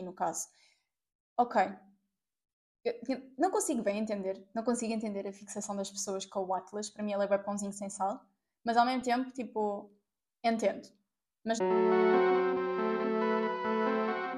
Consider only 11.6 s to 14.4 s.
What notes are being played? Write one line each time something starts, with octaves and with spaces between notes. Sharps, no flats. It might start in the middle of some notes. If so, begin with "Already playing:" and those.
Already playing: F#3
A3
F#4
C4
C4
C4
A3
A3
B4
B4
A3
C4
F#4